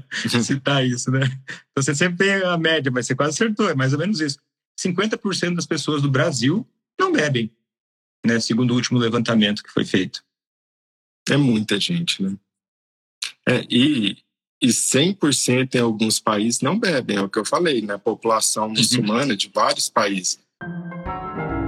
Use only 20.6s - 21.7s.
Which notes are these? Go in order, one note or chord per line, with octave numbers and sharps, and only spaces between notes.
E3 F3 G6
C5
D3 F#3 A#5 E6
G#3 F#4 A4
C2 D#3 D5 E5 F5 G#5
B1 G#2 C#4 E4 A#4 G#5 C6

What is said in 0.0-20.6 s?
citar isso, né? Então você sempre tem a média, mas você quase acertou, é mais ou menos isso. 50% das pessoas do Brasil não bebem, né? Segundo o último levantamento que foi feito. É muita gente, né? É, e, e 100% em alguns países não bebem, é o que eu falei, né? População uhum. muçulmana uhum. de vários países.